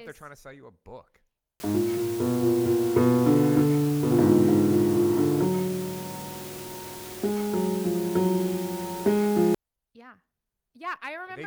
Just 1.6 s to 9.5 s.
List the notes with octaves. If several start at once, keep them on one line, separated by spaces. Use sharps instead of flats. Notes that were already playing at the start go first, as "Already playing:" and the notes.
G#2
A#2
A#2
B2
A#2
A#2
B2
D3
D3
B2
A#2
G#2
A#2
G#2
A#2
A#2
D3
F#3
G#3
F#3
F3
F#3
G#3
F3